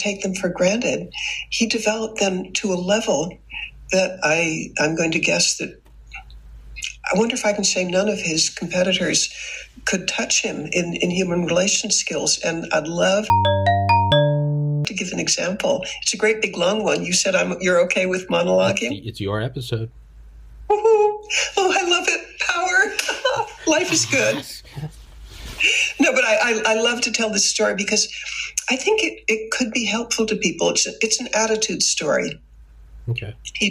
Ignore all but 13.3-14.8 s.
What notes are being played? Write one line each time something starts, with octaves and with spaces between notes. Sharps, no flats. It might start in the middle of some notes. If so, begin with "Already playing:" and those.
Already playing: G2 A#5
D5
F5
A#5
D3 D5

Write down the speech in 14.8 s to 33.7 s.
to give an example. It's a great big long one. You said I'm, you're okay with monologuing? It's, it's your episode. Oh, I love it. Power. Life is good. No, but I, I, I, love to tell this story because I think it, it could be helpful to people. It's, a, it's an attitude story. Okay. He